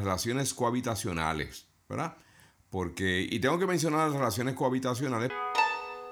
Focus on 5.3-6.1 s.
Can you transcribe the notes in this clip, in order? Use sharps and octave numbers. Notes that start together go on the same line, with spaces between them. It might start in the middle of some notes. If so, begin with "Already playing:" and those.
Already playing: B3 G#4
A#5
A5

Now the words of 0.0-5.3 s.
relaciones cohabitacionales, ¿verdad? Porque, y tengo que mencionar las relaciones cohabitacionales